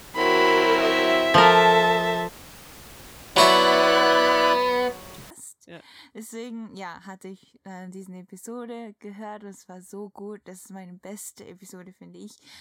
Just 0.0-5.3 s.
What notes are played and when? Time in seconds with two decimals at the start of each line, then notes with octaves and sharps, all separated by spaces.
0.16 F#3 C4 E4 F#4 A#4 B5
0.81 E5
1.34 F3 A4 A#4 A5
3.36 F#3 B3 E4 F#4 D5 E5 F#6